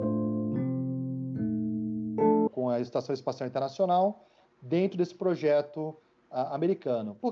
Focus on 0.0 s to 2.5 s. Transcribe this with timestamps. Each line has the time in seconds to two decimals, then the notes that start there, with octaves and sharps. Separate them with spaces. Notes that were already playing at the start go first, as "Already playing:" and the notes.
Already playing: A2 A3 D4 F4 C5
0.52 C3 F3 C4
1.35 A#2 A3 D#4
2.18 F3 A3 D4 A4